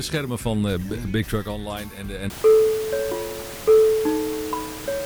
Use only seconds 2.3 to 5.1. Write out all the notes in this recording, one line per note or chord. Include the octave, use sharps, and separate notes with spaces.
A4
C#5
F4
A4
D#4
B5
C#5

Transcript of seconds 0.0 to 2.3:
de schermen van eh, Big Truck Online en de, en